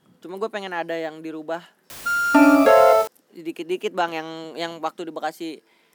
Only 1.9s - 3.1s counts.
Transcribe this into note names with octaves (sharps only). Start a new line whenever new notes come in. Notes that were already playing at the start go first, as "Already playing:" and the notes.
F6
C#4 D4 D#5 E5 D6
A4 C5 C#5 E5 F5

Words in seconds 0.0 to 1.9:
cuma gue pengen ada yang dirubah